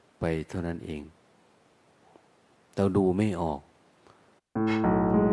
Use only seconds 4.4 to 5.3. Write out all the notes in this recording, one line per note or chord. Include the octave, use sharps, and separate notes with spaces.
A2
B1
G#3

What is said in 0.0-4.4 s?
ไปเท่านั้นเองเราดูไม่ออก